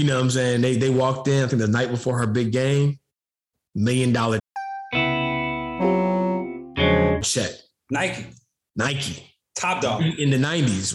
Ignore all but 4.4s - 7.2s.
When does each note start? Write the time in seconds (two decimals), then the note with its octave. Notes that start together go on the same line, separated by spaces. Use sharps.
4.56 G5
4.93 C2 C#3 B3 E4
5.80 F#3 C4 F4 G4
6.77 E2 C#3 F3 F#3 G#3 D4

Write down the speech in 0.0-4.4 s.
know what I'm saying? They they walked in, I think the night before her big game, million dollar